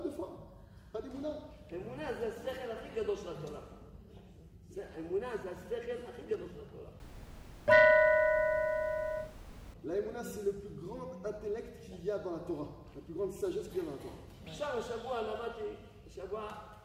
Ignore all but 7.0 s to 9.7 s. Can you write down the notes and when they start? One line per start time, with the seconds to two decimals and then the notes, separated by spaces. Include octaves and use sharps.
7.68 D5 D#5 B5 F#6 A#6 B6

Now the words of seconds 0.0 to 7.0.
pas de foi, pas d'émouna. אמונה זה השכל הכי גדול של התורה. זה- אמונה זה השכל הכי גדול של התורה.